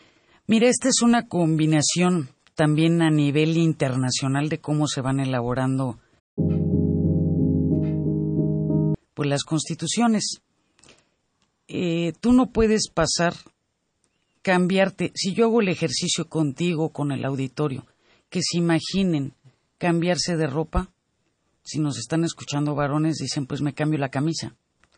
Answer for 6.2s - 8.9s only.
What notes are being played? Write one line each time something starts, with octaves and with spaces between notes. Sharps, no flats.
F2 D#3 G#3 C4
F2 D#3 G#3 C4
F2 D#3 G#3 C4
F2 D#3 G#3 C4
D#3 G#3 D#4
D#3 G#3 D#4
D#3 G#3 D#4
D#3 G#3 D#4